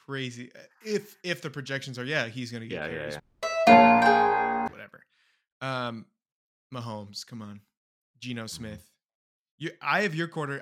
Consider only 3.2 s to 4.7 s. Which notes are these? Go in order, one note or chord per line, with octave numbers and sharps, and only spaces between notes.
E5
A#1 F4 C#5 A5
G#4 G5